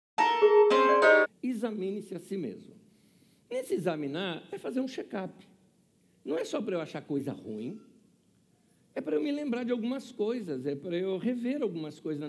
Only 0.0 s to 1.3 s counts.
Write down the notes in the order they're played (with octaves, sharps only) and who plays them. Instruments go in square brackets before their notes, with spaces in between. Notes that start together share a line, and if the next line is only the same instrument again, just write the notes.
[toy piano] E4 A5 [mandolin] A4 A#4
[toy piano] G#4
[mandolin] C4 C#4 C5
[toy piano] D5
[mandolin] D#4 G4 C#5 [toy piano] E4 C5 B5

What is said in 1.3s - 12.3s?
Examine-se a si mesmo. Nesse examinar é fazer um check-up. Não é só para eu achar coisa ruim, é para eu me lembrar de algumas coisas, é para eu rever algumas coisas na